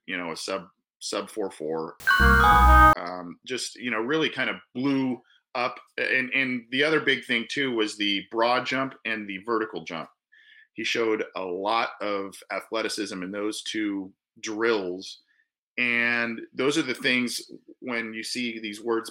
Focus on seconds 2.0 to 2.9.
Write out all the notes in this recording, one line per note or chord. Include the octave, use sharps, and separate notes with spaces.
C#6 F#6 G6
C2 A#3
B3 G#5 D#6
B1
D#4